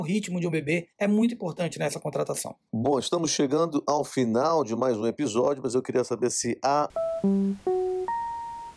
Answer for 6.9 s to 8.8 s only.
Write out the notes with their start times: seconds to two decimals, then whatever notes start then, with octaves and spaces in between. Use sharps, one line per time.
6.96 E5
7.24 G3
7.67 F#4
8.08 A#5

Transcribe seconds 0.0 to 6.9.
ritmo de um bebê é muito importante nessa contratação. Bom, estamos chegando ao final de mais um episódio, mas eu queria saber se há